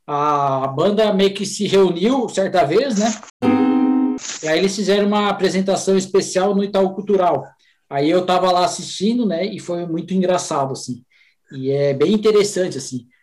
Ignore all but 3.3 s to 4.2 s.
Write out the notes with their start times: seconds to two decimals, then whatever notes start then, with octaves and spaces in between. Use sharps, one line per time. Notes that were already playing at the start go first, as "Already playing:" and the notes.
3.42 B3 C4 D#4 G#4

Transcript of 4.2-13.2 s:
E aí eles fizeram uma apresentação especial no Itaú Cultural. Aí eu tava lá assistindo, né? E foi muito engraçado, assim. E é bem interessante, assim.